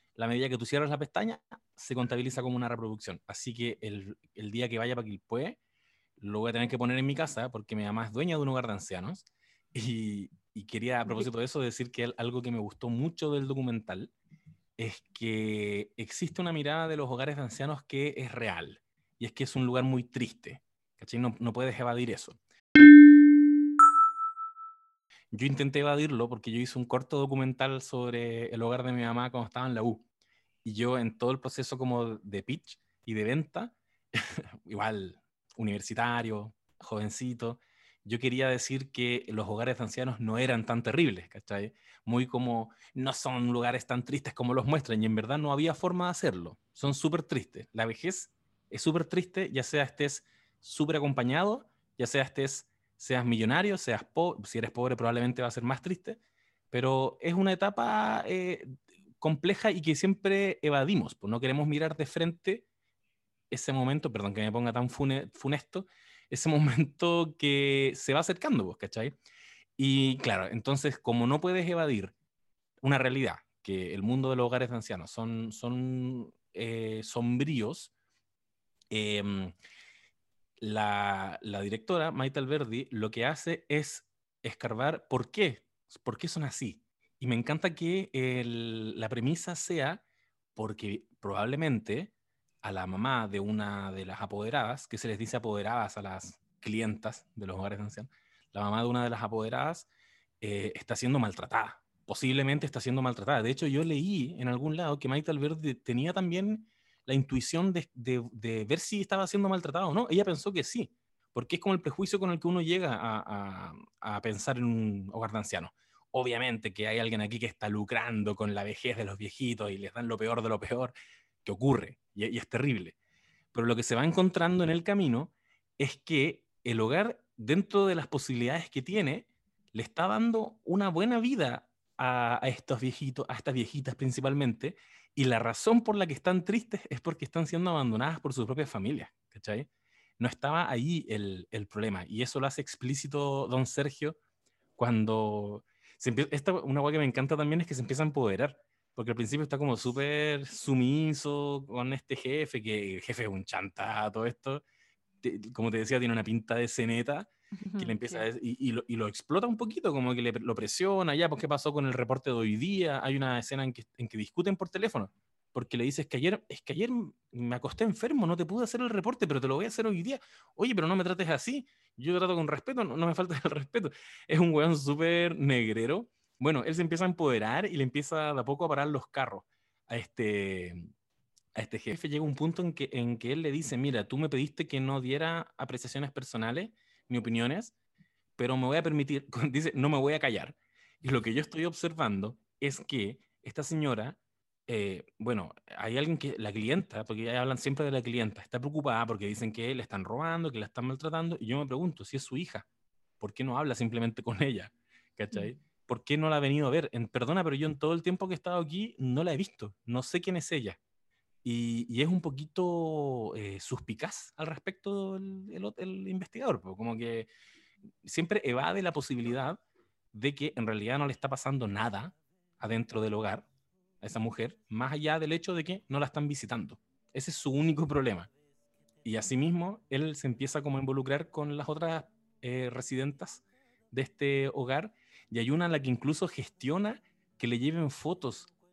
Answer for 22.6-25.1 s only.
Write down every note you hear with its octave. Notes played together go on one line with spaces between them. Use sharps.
D4
E6